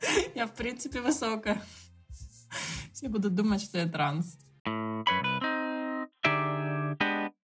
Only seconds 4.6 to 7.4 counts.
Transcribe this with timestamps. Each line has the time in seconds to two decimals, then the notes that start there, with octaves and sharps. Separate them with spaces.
4.67 A2
5.07 F#2 B4 C#5 B5
5.21 C2 B4
5.41 C4 D#4
6.25 D3 D#4 G4 G#4 D5 E5
7.01 G#3 B3 D4 G4 D#5